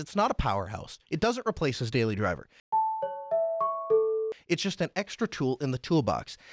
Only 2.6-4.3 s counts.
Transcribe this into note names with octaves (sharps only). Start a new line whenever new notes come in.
A5
C#5
E5
C#6
A4